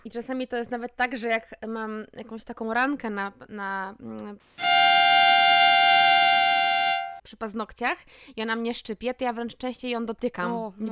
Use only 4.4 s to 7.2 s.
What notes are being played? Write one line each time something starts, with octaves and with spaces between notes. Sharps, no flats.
F5 G5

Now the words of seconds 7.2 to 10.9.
przy paznokciach i ona mnie szczypie, to ja wręcz częściej ją dotykam, o, no.